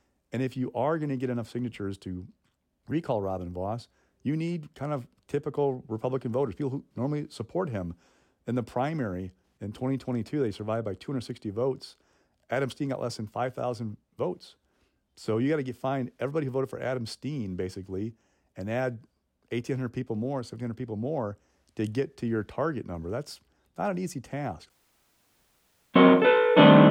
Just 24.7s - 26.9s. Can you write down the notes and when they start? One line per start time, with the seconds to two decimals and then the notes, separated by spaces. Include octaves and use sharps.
25.95 F#3 C4 A#4 C#5 D#5
26.22 A4 B4
26.57 D#3 G3 A3 C4 D4 D#4